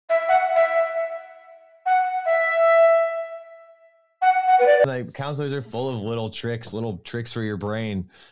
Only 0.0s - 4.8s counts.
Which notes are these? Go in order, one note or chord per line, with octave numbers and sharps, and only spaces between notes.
E5
F#5
E5
F#5
E5
F#5
F#5
B4
D5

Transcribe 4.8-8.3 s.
Like counselors are full of little tricks, little tricks for your brain,